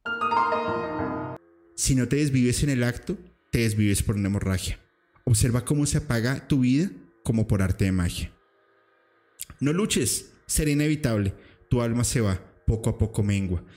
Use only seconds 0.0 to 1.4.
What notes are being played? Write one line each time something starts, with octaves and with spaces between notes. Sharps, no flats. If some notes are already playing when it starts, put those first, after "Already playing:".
A#3 F6
A#3 D#6
A#5
A#3 C6
A#3 D#5
A#1
D#4
C2